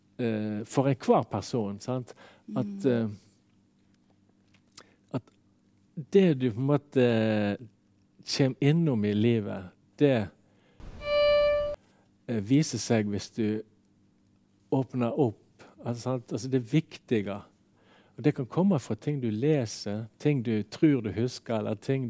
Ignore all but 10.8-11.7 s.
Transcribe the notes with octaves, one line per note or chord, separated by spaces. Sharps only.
D5